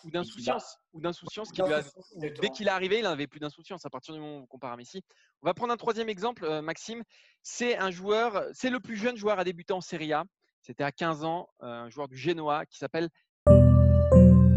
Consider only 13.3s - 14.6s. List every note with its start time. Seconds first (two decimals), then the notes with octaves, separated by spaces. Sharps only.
13.47 E2 B2 G3 D5
14.12 E2 B2 F#3 C5